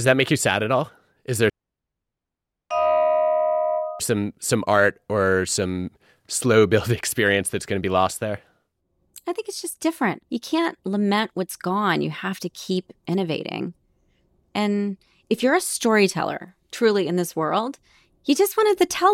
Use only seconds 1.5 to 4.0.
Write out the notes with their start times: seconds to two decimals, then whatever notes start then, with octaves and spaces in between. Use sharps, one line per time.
2.70 D#5 F5 B5 D#6